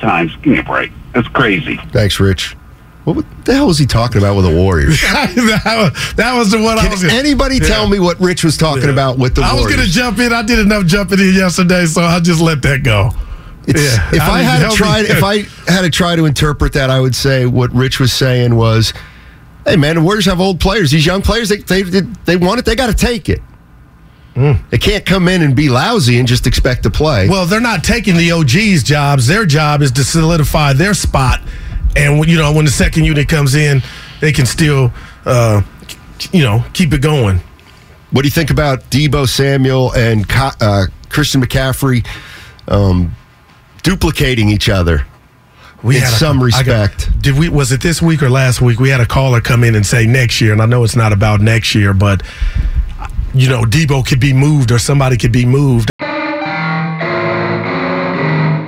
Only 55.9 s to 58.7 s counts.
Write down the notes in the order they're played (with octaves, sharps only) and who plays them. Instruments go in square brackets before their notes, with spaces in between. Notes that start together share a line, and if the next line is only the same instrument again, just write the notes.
[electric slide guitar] D4 D#4 D5
E3 G5
A2 E3 F4 A#4 C#5 E5
F3 C4 C#4 F#4
D#3 A3 C4 D#4 G4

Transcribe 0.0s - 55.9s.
times. Give me a break. That's crazy. Thanks, Rich. What the hell was he talking about with the Warriors? that, was, the one I was. Can anybody tell me what Rich was talking Yeah. about with the I was going to jump in. I did enough jumping in yesterday, so I'll just let that go. It's, Yeah. if I I, had to try, if I had to try to interpret that, I would say what Rich was saying was, "Hey, man, the Warriors have old players. These young players, they they they want it. They got to take it. They can't come in and be lousy and just expect to play. Well, they're not taking the OG's jobs. Their job is to solidify their spot, and when- you know when the second unit comes in, they can still, uh, you know, keep it going. what do you think about Deebo Samuel and uh, Christian McCaffrey um, duplicating each other? We In had a- some I got- respect. did we? Was it this week or last week? We had a caller come in and say next year, and I know it's not about next year, but you know, Deebo could be moved or somebody could be moved.